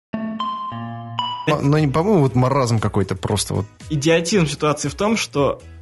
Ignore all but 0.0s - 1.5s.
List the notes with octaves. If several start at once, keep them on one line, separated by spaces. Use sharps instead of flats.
A3
C6
A#2
B5